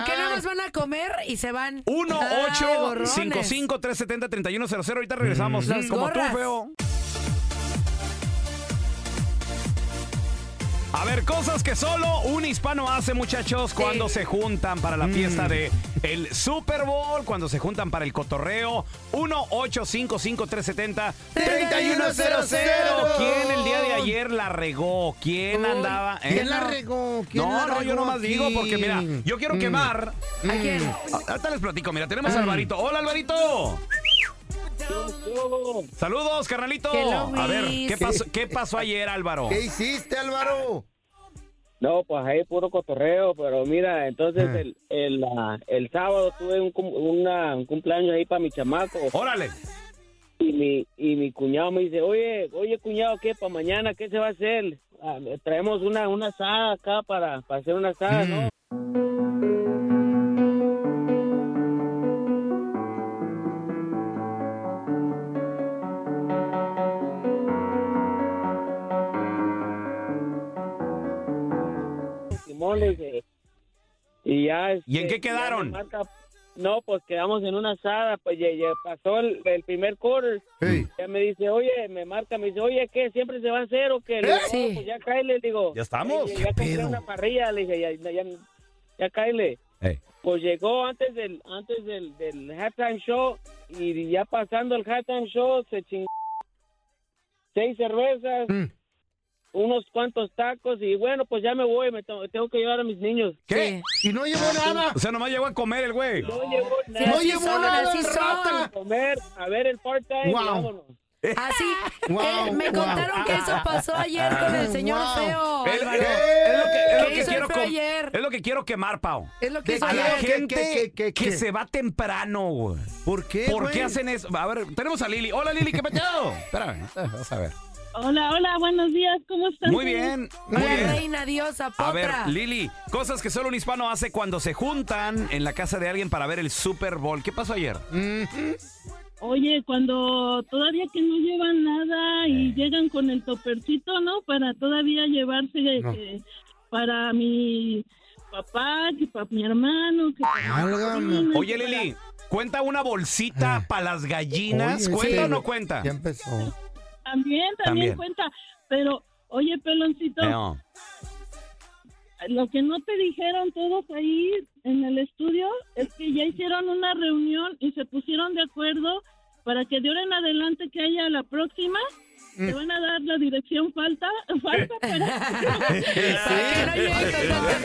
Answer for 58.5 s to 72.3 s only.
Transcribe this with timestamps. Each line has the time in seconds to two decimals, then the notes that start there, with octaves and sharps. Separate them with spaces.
58.71 B2
58.95 B3
59.18 B2
59.42 G#3
59.66 B2
59.90 B2
60.13 B2
60.37 B3
60.60 B3
60.84 D3
61.08 B3
61.32 D3
61.55 D3
61.79 D3
62.03 B3
62.27 B3
62.51 F#4
62.74 A2
62.98 A2
63.21 E3
63.45 E3
63.69 E3
63.92 A2
64.16 A2
64.40 C#4
64.64 F#3
64.87 D3
65.11 D3
65.35 C#4
65.59 C#4
65.82 F#3
66.06 D3
66.30 F#3
66.53 F#3
66.77 F#3
67.01 C#3
67.24 B3
67.48 F#2
67.72 B3
67.95 F#2
68.19 C#4
68.43 F#3
68.67 C#4
68.90 F#3
69.14 G#2
69.38 G#2
69.61 G#2
69.85 C#4
70.08 D3
70.33 C#4
70.56 F#3
70.80 E2
71.04 C#4
71.27 D3
71.51 E2
71.75 D3
71.99 C#4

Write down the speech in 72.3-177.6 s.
Simón le dice, y ya... Mm. ¿Y en este, qué ya quedaron? marca- no, pues quedamos en una asada, pues ya, ya pasó el, el primer quarter. Hey. Ya me dice, oye, me marca, me dice, oye, ¿qué? ¿Siempre se va a hacer o qué? Le digo, Sí. "No, pues ya cáele, le digo. ¿Ya estamos? "Ya- ¿Qué Ya compré pedo? una parrilla, le dije, ya, ya, ya, ya cáele. Ey. Pues llegó antes del antes del, del halftime show y ya pasando el halftime show se chingó seis cervezas, Mm. Unos cuantos tacos y bueno, pues ya me voy, me tengo, tengo que llevar a mis niños. ¿Qué? Y no llevó nada. O sea, nomás llegó a comer el güey. No llevó Sí, nada. No así llevó son, nada, así rata. a comer, a ver el part-time y Wow. vámonos. Así. Wow, Eh, me wow. contaron que eso pasó ayer con el señor Wow. feo. Es, es- es lo que, es lo ¿Qué que quiero feo ayer? es lo que quiero quemar, Pau. Es lo que ¿De hizo A la ayer. ¿Qué, gente qué, qué, que qué? se va temprano, güey. ¿Por qué, ¿Por qué hacen eso? A ver, tenemos a Lili. Hola, Lili, ¿qué peteado? Espérame, vamos a ver. Hola, hola, buenos días, ¿cómo están? Muy bien, muy La bien. reina diosa, potra. A ver, Lili, cosas que solo un hispano hace cuando se juntan en la casa de alguien para ver el Super Bowl. ¿Qué pasó ayer? Oye, cuando todavía que no llevan nada Eh. y llegan con el topercito, ¿no? Para todavía llevarse No. que para mi papá, que para mi hermano, que para mi Válgame. sobrina, Oye, que Lili, ¿cuenta una bolsita para las gallinas? Oye, ¿Cuenta sí. o no cuenta? Ya empezó. También, también, También. cuenta. Pero, oye, peloncito, No. lo que no te dijeron todos ahí en el estudio es que ya hicieron una reunión y se pusieron de acuerdo para que de ahora en adelante que haya la próxima, te van a dar la dirección falta, falta gente.